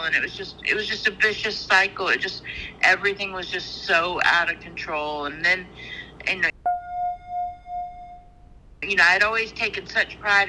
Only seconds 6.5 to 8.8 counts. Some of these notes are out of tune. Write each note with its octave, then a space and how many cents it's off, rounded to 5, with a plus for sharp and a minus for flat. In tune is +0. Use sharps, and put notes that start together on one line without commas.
F5 +35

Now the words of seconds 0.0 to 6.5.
And it was just, it was just a vicious cycle. It just, everything was just so out of control. And then, and